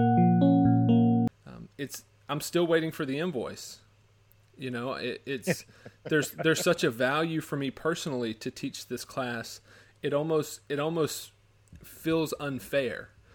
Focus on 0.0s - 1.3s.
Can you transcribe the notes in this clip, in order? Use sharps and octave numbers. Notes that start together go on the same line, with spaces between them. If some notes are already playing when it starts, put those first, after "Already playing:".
Already playing: A#2 A#3 F#5
F3
C#4
A#2
A#3